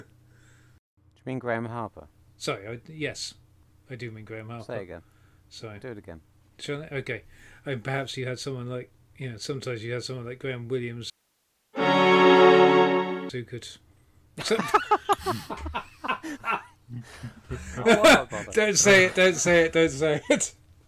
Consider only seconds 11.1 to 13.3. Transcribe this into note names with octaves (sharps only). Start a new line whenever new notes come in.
D3 F#3 C#4 A4 C#5 A#5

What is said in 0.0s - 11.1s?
Do mean Graeme Harper? Sorry, I, yes, I do mean Graeme Harper. Say again. Sorry. Do it again. Shall I- Okay. And perhaps you had someone like, you know, sometimes you had someone like Graham Williams